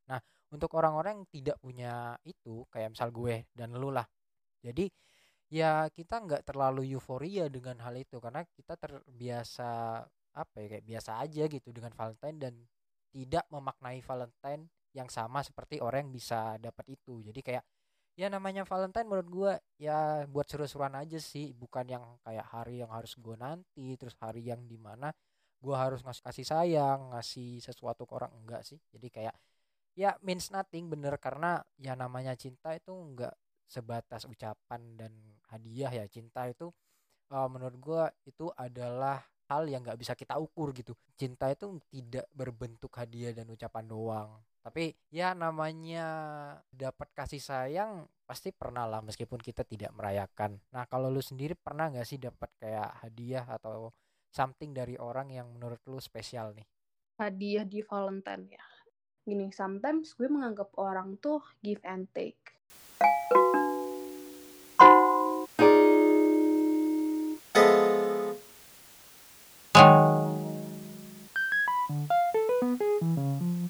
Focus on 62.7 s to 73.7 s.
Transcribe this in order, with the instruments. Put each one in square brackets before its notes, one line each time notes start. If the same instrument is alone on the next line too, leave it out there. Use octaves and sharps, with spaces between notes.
[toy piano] F5 G#5
F#4 B4
D4
D#4 F#4 C5 F#5 B5 C6
[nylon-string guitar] D#4 F4 G#4 D5
[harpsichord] F3 G#3 B3 A4 D#5 E5
[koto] D#3 F#3 G#3
[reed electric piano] G6
G#6
B5
D3
F5
A4
B4
B3
G#4
E3
C#3
F3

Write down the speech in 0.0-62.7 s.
Nah, untuk orang-orang yang tidak punya itu, kayak misal gue dan lu lah, jadi ya kita nggak terlalu euforia dengan hal itu karena kita terbiasa apa ya kayak biasa aja gitu dengan Valentine dan tidak memaknai Valentine yang sama seperti orang yang bisa dapat itu. Jadi kayak ya namanya Valentine menurut gue ya buat seru-seruan aja sih, bukan yang kayak hari yang harus gue nanti, terus hari yang di mana gue harus ngasih kasih sayang, ngasih sesuatu ke orang enggak sih. Jadi kayak ya means nothing bener. Karena ya namanya cinta itu enggak sebatas ucapan dan hadiah ya. Cinta itu uh, menurut gue itu adalah hal yang nggak bisa kita ukur gitu. Cinta itu tidak berbentuk hadiah dan ucapan doang tapi ya namanya dapat kasih sayang pasti pernah lah meskipun kita tidak merayakan. Nah kalau lu sendiri pernah nggak sih dapat kayak hadiah atau something dari orang yang menurut lu spesial nih? Hadiah di Valentine ya. Gini sometimes gue menganggap orang tuh give and take.